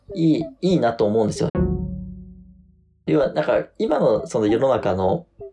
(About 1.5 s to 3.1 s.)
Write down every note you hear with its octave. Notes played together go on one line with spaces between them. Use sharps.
G#1 D2 F3 F#3